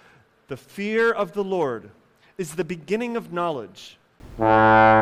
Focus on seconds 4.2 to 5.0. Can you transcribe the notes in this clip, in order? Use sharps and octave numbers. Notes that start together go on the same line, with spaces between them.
A2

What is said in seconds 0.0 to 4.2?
the fear of the Lord is the beginning of knowledge.